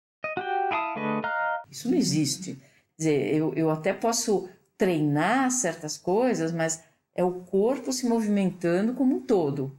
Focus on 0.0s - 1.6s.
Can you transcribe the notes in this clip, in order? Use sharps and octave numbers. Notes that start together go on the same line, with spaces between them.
D#5
F#4 G4 G5
E4 G#4 F5 A5 D#6
D3 A3 G#4 B4 D#5
D#5 F5 A#5 F6 F#6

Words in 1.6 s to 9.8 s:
Isso não existe. Quer dizer, eu, eu até posso treinar certas coisas, mas é o corpo se movimentando como um todo.